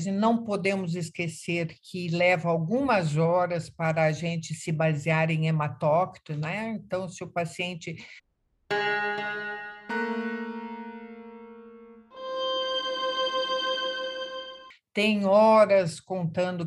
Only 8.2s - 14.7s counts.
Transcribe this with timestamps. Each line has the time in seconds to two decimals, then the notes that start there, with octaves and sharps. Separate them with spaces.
8.71 G#3
9.18 G#3
9.89 A3 A#3 A#5 F#6 A#6
12.17 C5 G6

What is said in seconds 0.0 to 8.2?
gente não podemos esquecer que leva algumas horas para a gente se basear em hematócrito, né? Então, se o paciente